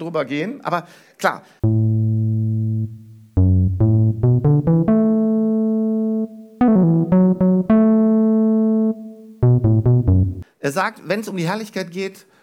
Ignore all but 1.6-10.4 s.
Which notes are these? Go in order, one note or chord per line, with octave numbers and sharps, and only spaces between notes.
A2
F#2
A2
B2
D3
E3
A3
B3
A3
F#3
E3
F#3
F#3
A3
B2
A2
B2
F#2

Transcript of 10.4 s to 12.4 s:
er sagt, wenn es um die Herrlichkeit geht